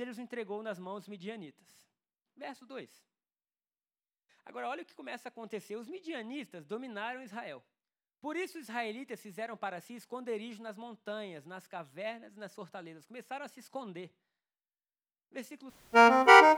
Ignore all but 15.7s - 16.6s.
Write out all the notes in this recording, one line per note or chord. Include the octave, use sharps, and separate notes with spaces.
A#3 A#4
C4
G4 A#4 F#5 B5
D#4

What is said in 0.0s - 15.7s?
ele os entregou nas mãos midianitas. Verso 2. Agora, olha o que começa a acontecer. Os midianitas dominaram Israel. Por isso, os israelitas fizeram para si esconderijo nas montanhas, nas cavernas e nas fortalezas. Começaram a se esconder. Versículo